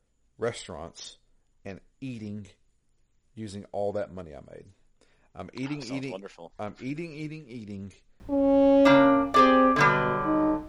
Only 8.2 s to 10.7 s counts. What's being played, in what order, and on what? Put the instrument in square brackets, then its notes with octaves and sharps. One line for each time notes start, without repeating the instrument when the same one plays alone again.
[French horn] C#4
[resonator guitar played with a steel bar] C#3 A#3 D4
[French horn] C4 [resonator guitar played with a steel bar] G4 G#4 D5
[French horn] B2 [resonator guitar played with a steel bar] D3 F#3 G3
[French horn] D#4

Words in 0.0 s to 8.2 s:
restaurants and eating using all that money I made. I'm eating, sounds eating, wonderful. I'm eating, eating, eating,